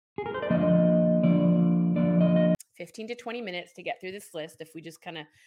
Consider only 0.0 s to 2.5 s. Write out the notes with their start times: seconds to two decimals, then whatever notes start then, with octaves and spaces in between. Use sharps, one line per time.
0.18 G#4
0.26 A#4
0.34 C5
0.42 D5
0.50 D3 F3 A#3 D#5
1.23 D3 F3 A#3 D5
1.96 D3 F3 A#3 D5
2.21 D#5
2.36 D#5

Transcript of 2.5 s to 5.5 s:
15 to 20 minutes to get through this list if we just kind of